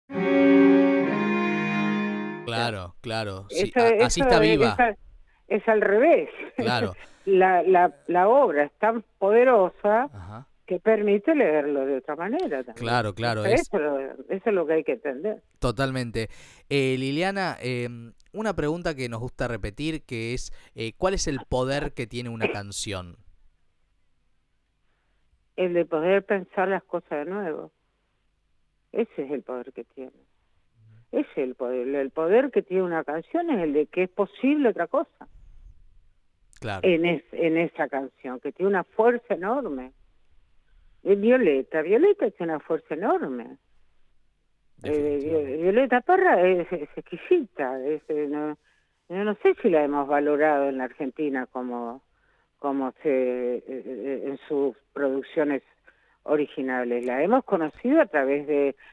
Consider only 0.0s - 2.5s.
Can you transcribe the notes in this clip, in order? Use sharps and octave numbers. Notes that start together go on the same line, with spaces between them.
F#3 C#4 G4
D#3 G#3 F4